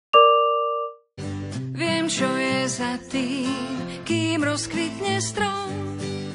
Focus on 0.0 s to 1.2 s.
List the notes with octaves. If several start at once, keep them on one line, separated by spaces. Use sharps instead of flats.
A#4 D5 D6 F7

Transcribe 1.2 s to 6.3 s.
Viem, čo je za tým, kým rozkvitne strom